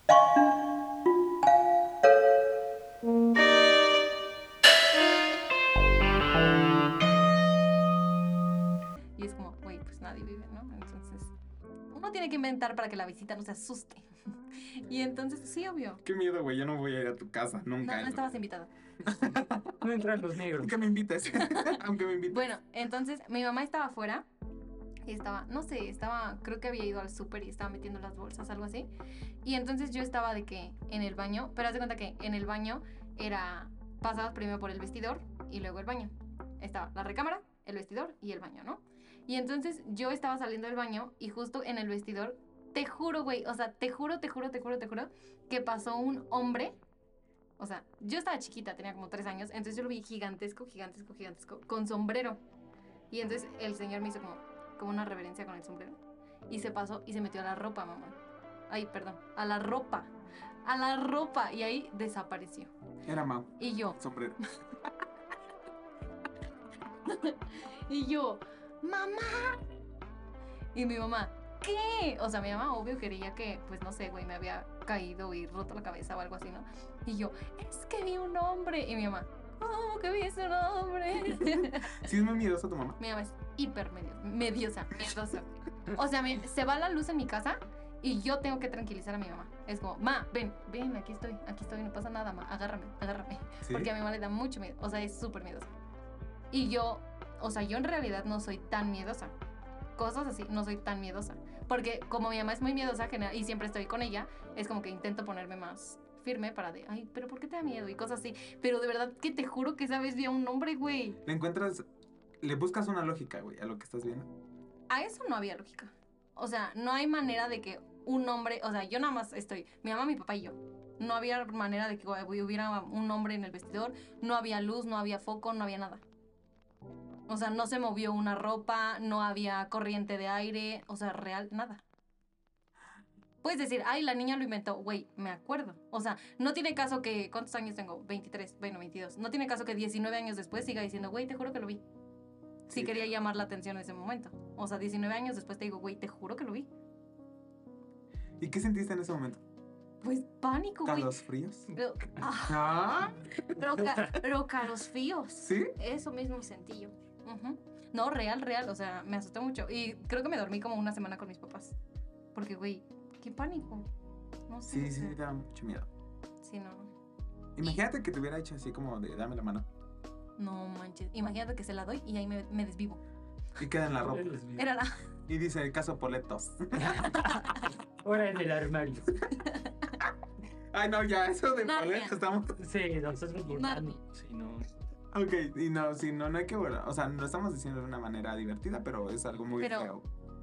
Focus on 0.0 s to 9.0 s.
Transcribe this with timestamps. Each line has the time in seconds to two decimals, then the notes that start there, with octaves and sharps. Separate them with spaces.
0.09 D#5 F5 G#5 C6 C#6
0.36 D4
1.06 F4
1.43 F5 G#5
2.03 A4 A#4 C#5 F5
3.03 A#3
3.36 D#4 G4 D5 A#6
4.64 D5 E5
4.95 D#4 F4
5.51 C5
5.76 G1
6.01 G3
6.21 D3
6.35 E3
7.02 F3 D#5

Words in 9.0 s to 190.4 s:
Y es como, güey, pues nadie vive, ¿no? Entonces, uno tiene que inventar para que la visita no se asuste. y entonces, sí, obvio. Qué miedo, güey. Yo no voy a ir a tu casa. No, Nunca. no estabas invitada. No entran los negros. Aunque me invites. Aunque me invites. Bueno, entonces mi mamá estaba afuera y estaba, no sé, estaba, creo que había ido al súper y estaba metiendo las bolsas, algo así. Y entonces yo estaba de que en el baño, pero haz de cuenta que en el baño era, pasabas primero por el vestidor y luego el baño. Estaba la recámara, el vestidor y el baño, ¿no? Y entonces yo estaba saliendo del baño y justo en el vestidor te juro, güey, o sea, te juro, te juro, te juro, te juro, que pasó un hombre. O sea, yo estaba chiquita, tenía como tres años, entonces yo lo vi gigantesco, gigantesco, gigantesco, con sombrero. Y entonces el señor me hizo como, como una reverencia con el sombrero. Y se pasó y se metió a la ropa, mamá. Ay, perdón, a la ropa. A la ropa. Y ahí desapareció. Era Mau. Y yo, Sombrero. y yo, mamá. Y mi mamá, ¿qué? O sea, mi mamá obvio quería que, pues no sé, güey, me había caído y roto la cabeza o algo así, ¿no? Y yo, es que vi un hombre. Y mi mamá, ¿cómo que viste un hombre? Sí, es muy miedosa tu mamá. mi mamá es hiper medio- mediosa, miedosa. O sea, me- se va la luz en mi casa y yo tengo que tranquilizar a mi mamá. Es como, ma, ven, ven, aquí estoy, aquí estoy, no pasa nada, ma, agárrame, agárrame. Sí. Porque a mi mamá le da mucho miedo, o sea, es súper miedosa. Y yo, o sea, yo en realidad no soy tan miedosa. Cosas así, no soy tan miedosa. Porque como mi mamá es muy miedosa y siempre estoy con ella, es como que intento ponerme más firme para de, ay, pero ¿por qué te da miedo? Y cosas así. Pero de verdad que te juro que esa vez vi a un hombre, güey. Le encuentras. Le buscas una lógica, güey, a lo que estás viendo. A eso no había lógica. O sea, no hay manera de que un hombre, o sea, yo nada más estoy, mi mamá, mi papá y yo. No había manera de que güey, hubiera un hombre en el vestidor, no había luz, no había foco, no había nada. O sea, no se movió una ropa, no había corriente de aire, o sea, real, nada. Puedes decir, ay, la niña lo inventó. Güey, me acuerdo. O sea, no tiene caso que. ¿Cuántos años tengo? 23, bueno, 22. No tiene caso que 19 años después siga diciendo, güey, te juro que lo vi. Sí, Sí. quería llamar la atención en ese momento. O sea, 19 años después te digo, güey, te juro que lo vi. ¿Y qué sentiste en ese momento? Pues pánico, güey. ¿Calos fríos? Pero, ah, ¿Ah? pero, fíos. ¿Sí? Eso mismo sentí yo. No, real, real. O sea, me asustó mucho. Y creo que me dormí como una semana con mis papás. Porque, güey, qué pánico. No sé. Sí, sí, te da mucho miedo. Sí, no. Imagínate que te hubiera hecho así como de dame la mano. No manches. Imagínate que se la doy y ahí me, me desvivo. Y queda en la ropa. Era la. Y dice el caso Poletos. Ahora en el armario. Ay, no, ya, eso de. Poletos estamos. Sí, nosotros burlando. Sí, no. Ok, y no, sí, no, no hay que burlar. O sea, lo estamos diciendo de una manera divertida, pero es algo muy Pero- feo.